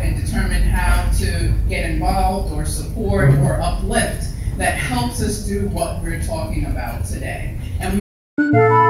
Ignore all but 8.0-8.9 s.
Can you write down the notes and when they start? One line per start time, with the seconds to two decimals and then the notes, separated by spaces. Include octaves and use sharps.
8.38 D4 F#6
8.53 A#2 A4 F5
8.69 B5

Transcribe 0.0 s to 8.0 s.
and determine how to get involved or support or uplift that helps us do what we're talking about today. And